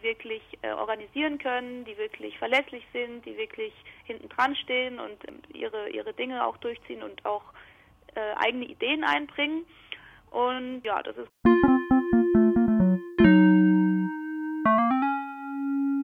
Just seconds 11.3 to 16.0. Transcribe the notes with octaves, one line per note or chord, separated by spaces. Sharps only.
A#3 F4
C#4
C4
C4
A#3
A3
A#3
A3
F#3
A3 F4
F#3 D#4
A3
A#3
C4
C#4